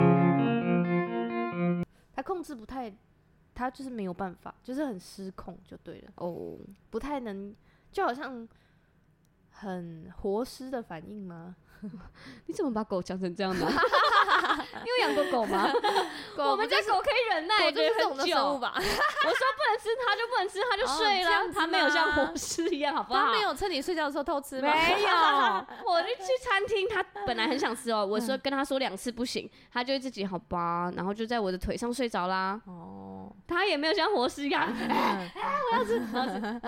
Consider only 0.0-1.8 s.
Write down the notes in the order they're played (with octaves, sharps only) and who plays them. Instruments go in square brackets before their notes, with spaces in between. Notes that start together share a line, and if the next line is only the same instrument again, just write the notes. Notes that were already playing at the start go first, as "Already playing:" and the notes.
Already playing: [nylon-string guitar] C#3 [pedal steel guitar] F3
[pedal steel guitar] F4
A#3
F3
F4
A#3
F4
F3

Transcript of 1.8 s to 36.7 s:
他控制不太，他就是没有办法，就是很失控就对了。哦，不太能，就好像很活尸的反应吗？你怎么把狗讲成这样呢？你有养过狗吗？我们家狗可以忍耐，就是这种的生物吧。我说不能吃，它就不能吃，它就睡了。它没有像活尸一样，好不好？它没有趁你睡觉的时候偷吃吗？没有。我就去餐厅，它本来很想吃哦。我说跟他说两次不行，它就自己好吧，然后就在我的腿上睡着啦。哦，它也没有像活尸一样。我要吃，我要吃。